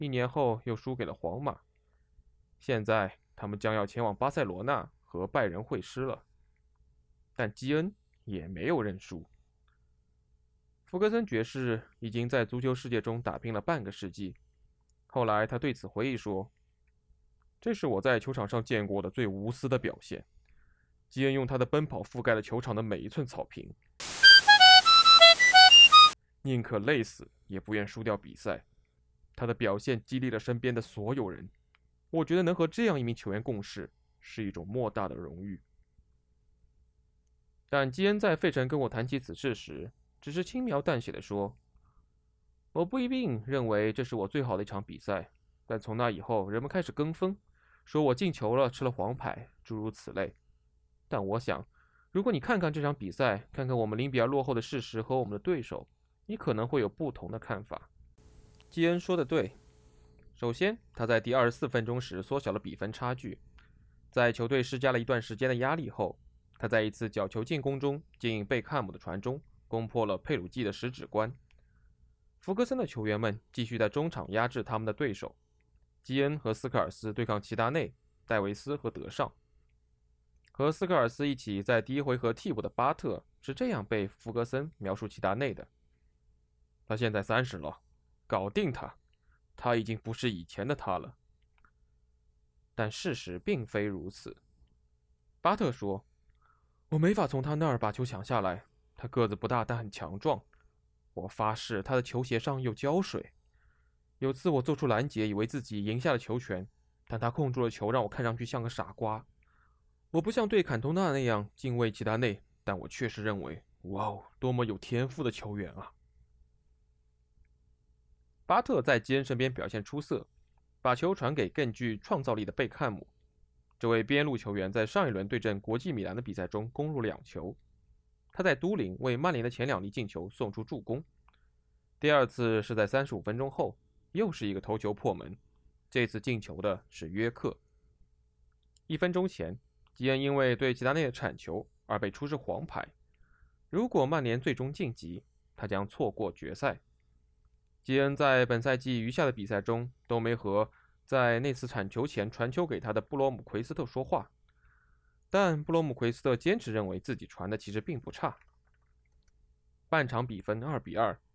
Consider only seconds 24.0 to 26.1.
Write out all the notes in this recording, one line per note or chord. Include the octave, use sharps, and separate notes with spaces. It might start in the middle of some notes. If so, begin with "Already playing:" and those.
G6
G#5
F#5
E6
E6
E5
B6
F#5
F7
D#6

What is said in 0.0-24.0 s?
一年后又输给了皇马，现在他们将要前往巴塞罗那和拜仁会师了。但基恩也没有认输。福格森爵士已经在足球世界中打拼了半个世纪，后来他对此回忆说：“这是我在球场上见过的最无私的表现。基恩用他的奔跑覆盖了球场的每一寸草坪，